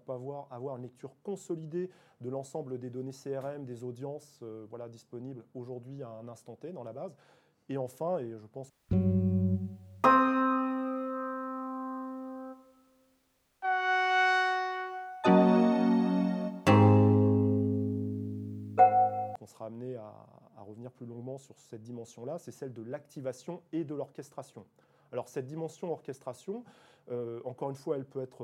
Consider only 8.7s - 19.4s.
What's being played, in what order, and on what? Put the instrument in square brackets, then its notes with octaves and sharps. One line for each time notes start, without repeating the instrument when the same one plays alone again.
[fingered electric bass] G2 F#3
[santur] C4 D#6
[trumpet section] F#4 F#5
[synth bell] F#3 A#3 C#4 F#4 D#5 A5
[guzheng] G#2 C4 [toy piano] G4
[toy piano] A#4 C5 F#5